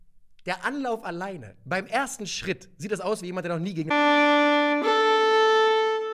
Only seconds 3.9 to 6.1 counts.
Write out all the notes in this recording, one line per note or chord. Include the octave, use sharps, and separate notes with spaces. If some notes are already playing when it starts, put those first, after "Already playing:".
Already playing: D4
A4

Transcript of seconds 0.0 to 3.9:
Der Anlauf alleine, beim ersten Schritt, sieht das aus wie jemand, der noch nie gegen